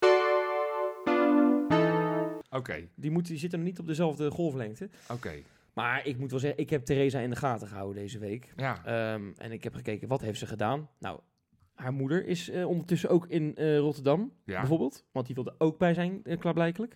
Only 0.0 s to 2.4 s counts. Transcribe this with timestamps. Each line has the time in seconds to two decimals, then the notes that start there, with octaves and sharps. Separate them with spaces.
0.02 F#4 A4 D5 C6
1.06 B3 D4 F4
1.70 E3 D#4 A4